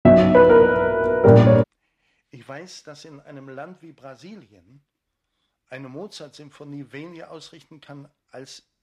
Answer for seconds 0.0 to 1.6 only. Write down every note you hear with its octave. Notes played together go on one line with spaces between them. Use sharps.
B1 B2 F#3 E5
B4
A#4
A#1 A#2 G3 A#4
C#5